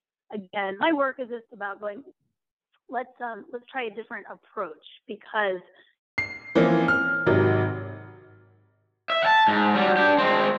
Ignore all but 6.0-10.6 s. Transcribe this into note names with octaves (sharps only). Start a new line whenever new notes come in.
C7
E3 F3 A#3 C4 C#4
F6
G#1 C3 D#3 F#3
E5
F#5 A5
G#2
F#3 G3
D4 G4
G#3 C4